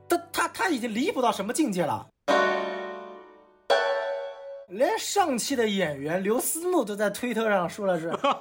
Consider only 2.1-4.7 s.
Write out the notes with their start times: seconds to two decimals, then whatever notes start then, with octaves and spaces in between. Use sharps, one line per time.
2.28 G3 A3 D#4 F4 F#4
3.70 C#5 E5 F#5 G5 A5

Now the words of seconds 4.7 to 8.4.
连上汽的演员刘思慕都在推特上说了是，